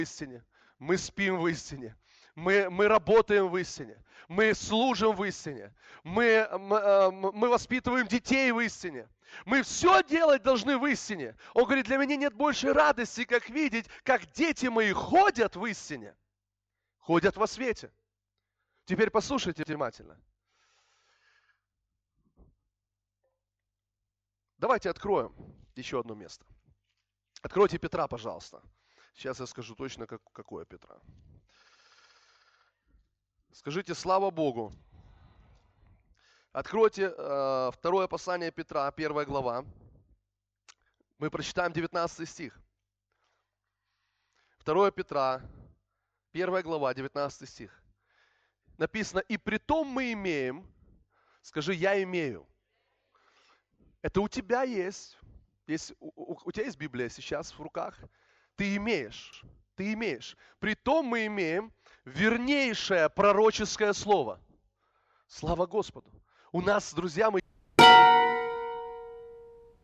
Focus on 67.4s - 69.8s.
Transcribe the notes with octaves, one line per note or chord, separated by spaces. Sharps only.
A#4 F#5 B5